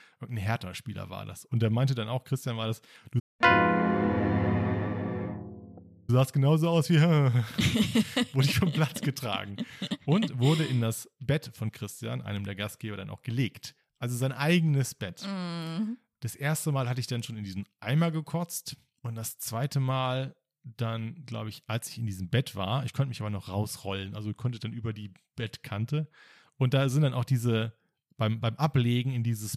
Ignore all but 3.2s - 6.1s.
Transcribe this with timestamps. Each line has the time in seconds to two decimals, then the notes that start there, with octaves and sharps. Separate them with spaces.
3.43 F2 G#2 B2 F4 B4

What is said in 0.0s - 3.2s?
Ein Hertha-Spieler war das. Und der meinte dann auch, Christian war das, du